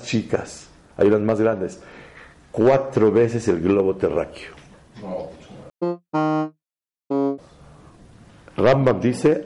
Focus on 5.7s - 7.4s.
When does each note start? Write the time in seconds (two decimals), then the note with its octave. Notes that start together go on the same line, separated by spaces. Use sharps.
5.82 F3
6.14 D#3
7.10 C#3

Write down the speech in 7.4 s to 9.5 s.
Rambam dice,